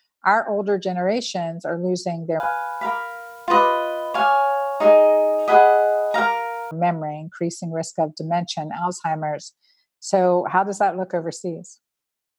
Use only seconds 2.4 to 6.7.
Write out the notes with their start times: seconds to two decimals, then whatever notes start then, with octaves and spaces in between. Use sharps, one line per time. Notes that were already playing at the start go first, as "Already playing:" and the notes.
Already playing: B4 F5 G#5
2.81 A#4 F5 B5
3.48 F4 B4 D#5
4.14 C#5 F5 G#5
4.80 D#4 G#4 D#5 A#5
5.48 G#4 D#5 F#5 B5
6.14 A#4 F5 A#5